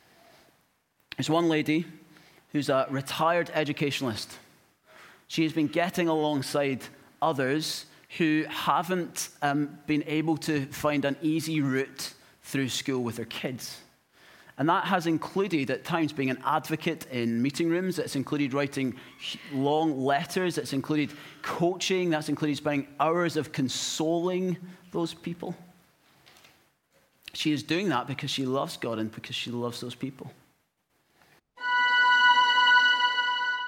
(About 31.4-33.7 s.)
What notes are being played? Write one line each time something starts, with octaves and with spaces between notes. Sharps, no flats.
B5 F#6